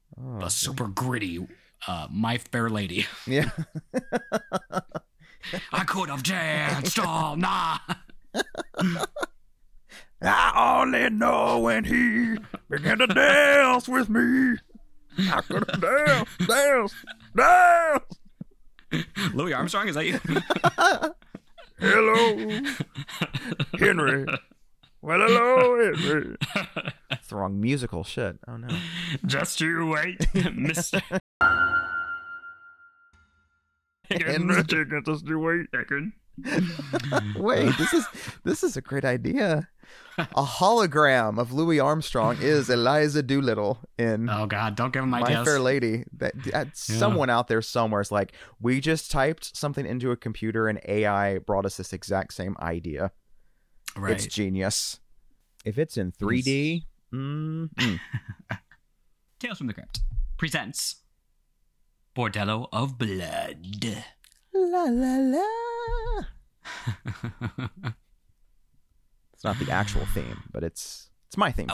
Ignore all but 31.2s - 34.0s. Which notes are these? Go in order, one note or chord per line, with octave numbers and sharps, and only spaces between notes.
F6 F#6